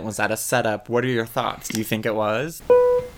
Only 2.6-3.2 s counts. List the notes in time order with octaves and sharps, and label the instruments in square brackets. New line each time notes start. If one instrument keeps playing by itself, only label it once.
[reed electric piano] B4